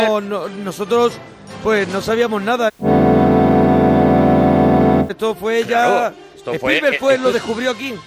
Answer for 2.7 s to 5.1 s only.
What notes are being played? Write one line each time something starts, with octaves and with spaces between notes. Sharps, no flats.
F2 D3 G3 A3 B3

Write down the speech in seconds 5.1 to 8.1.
Esto fue Claro, ya... esto fue- Spielberg fue, esto lo es- descubrió aquí.